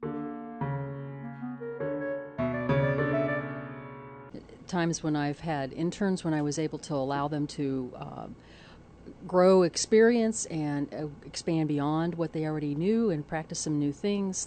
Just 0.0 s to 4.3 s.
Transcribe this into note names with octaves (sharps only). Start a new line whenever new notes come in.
D3 A#3
C#3
A#3
B3
A#4
D3 C#5
C#5
B2 E5
D5
C#3 C#5
D5
D3 D5
E5
D5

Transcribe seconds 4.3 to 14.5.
times when I've had interns, when I was able to allow them to. Uh, grow experience and uh, expand beyond what they already knew and practice some new things